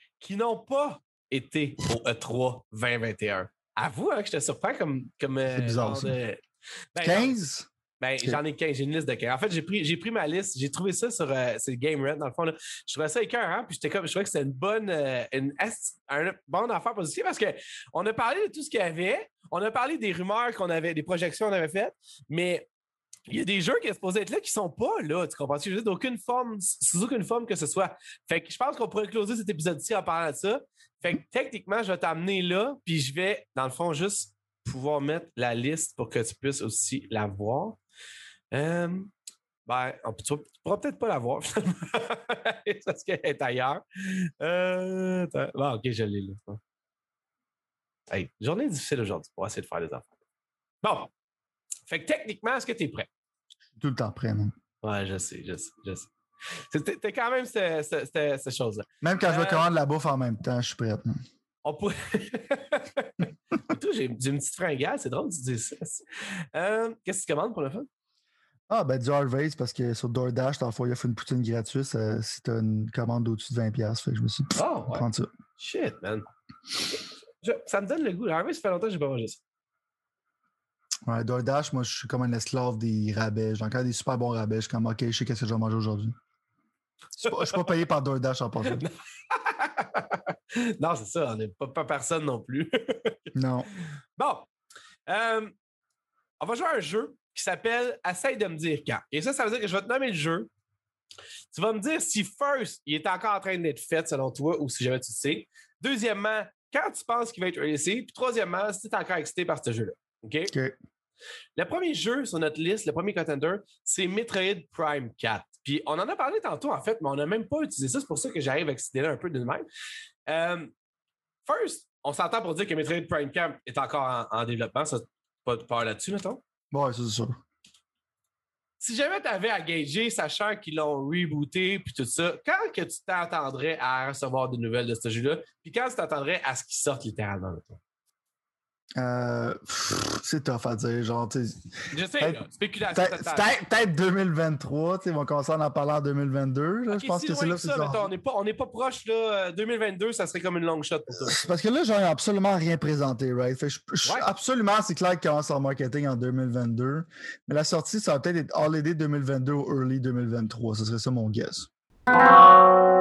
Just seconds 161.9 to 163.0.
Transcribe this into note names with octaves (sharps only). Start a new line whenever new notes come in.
B3
F3
C4
F#3